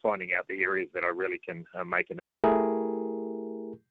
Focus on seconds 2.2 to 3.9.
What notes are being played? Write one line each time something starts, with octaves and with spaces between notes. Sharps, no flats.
A3 E4 G4 G#4 A#4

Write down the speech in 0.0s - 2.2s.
finding out the areas that I really can uh, make an